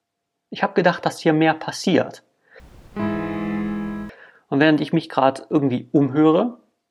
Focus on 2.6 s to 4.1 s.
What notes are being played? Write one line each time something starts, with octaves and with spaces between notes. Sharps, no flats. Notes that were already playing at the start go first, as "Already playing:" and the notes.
G#2 E3 G#3 E4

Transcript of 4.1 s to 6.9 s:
Und während ich mich gerade irgendwie umhöre